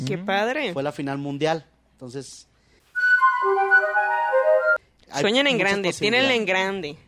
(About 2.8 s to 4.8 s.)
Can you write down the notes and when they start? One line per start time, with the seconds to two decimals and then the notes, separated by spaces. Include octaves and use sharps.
2.97 F#6
3.19 C6
3.31 B5
3.43 G4
3.55 G5
3.68 F#6
3.81 D#5
3.94 G#5
4.09 A#5
4.31 C5
4.43 D#5
4.59 F6